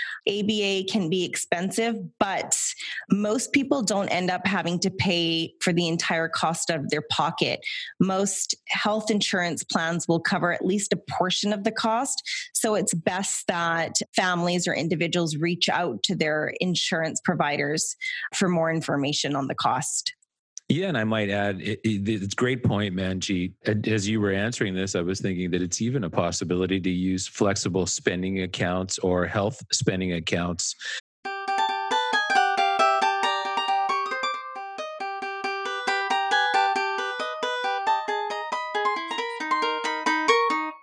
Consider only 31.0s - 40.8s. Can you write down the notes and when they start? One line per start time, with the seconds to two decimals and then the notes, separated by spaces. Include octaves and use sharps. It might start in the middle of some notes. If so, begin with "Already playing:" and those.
31.25 G4
31.48 G4
31.58 A5
31.69 G4
31.91 B4 A5
32.13 D#5 G#5
32.30 G5
32.35 G4 F#5
32.57 G4 F5
32.79 G4 E5
33.02 G4 A5
33.23 D5 A#5
33.45 G4
33.57 A#5
33.68 G4
33.89 G4 C#6
34.06 D#6
34.11 C5
34.23 D6
34.34 C5
34.56 G4
34.78 D#5
35.00 G4
35.22 G4
35.44 G4
35.65 B4
35.87 G4 B5
36.10 G4 A#5
36.31 B4 G#5
36.54 G4 A5
36.76 G4
36.98 B4
37.20 D#5
37.43 B4
37.64 G4
37.87 D#5 A5
38.08 G#4 A5
38.30 D#5 A#5
38.52 D#5 B5
38.75 G#4
38.85 C6
38.96 E4
39.11 A#5
39.18 A#4 B5
39.40 D#4
39.51 C6
39.62 A#4
39.84 D#4 B5
40.06 D#4 B5
40.28 A#4 C#6
40.50 D#4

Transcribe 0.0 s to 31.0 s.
ABA can be expensive, but most people don't end up having to pay for the entire cost of their pocket. Most health insurance plans will cover at least a portion of the cost. So it's best that families or individuals reach out to their insurance providers for more information on the cost. Yeah, and I might add, it, it, it's a great point, Manji. As you were answering this, I was thinking that it's even a possibility to use flexible spending accounts or health spending accounts